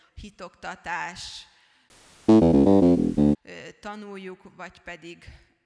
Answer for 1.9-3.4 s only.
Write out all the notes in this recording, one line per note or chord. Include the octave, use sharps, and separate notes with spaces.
A2
E2
C#2
G2
F2
E1
D2